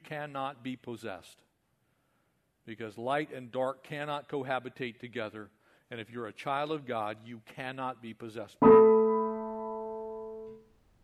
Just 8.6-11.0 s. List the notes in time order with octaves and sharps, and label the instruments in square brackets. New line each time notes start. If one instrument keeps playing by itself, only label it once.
[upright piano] A3 B5 D#6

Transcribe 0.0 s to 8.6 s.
cannot be possessed because light and dark cannot cohabitate together. And if you're a child of God, you cannot be possessed